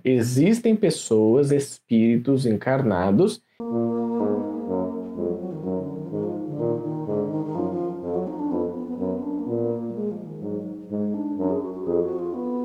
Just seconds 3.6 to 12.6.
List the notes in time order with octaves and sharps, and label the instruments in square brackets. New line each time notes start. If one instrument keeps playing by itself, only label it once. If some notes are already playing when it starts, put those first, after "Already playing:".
Already playing: [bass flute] A#3
[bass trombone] A#2
[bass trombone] G#2 [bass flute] B3
[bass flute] A#3
[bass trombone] F#2
[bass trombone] F2 [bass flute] G#3
[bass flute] F#3
F#3
D#3
[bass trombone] F#2 [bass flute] F#3
[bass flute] D3
D#3
F3
[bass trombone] G#2 [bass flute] D#3
[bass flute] F3
D3
[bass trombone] A#2 [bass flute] D#3
[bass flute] D#3
[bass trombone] G#2 [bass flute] D3
[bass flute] D#3
D#3
[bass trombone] F#2 [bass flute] F3
[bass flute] F3
[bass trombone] F2 [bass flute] F3
[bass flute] F#3
D#4
D4
[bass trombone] F2 [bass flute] B3
[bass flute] B3
B3
[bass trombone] F#2 [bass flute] B3
[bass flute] D4
A#3
[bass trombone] A#2 [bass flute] B3
[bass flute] A#3
F#3
G#3
F3
D#3
[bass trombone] G#2 [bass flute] F#3
[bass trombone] G#2 [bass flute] G#3
[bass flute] D4
[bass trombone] F#2 [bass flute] D4
[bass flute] G#4
F#4
F#4
[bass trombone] F2 [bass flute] G#4
[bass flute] F#4
F4
B3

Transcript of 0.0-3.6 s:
Existem pessoas, espíritos encarnados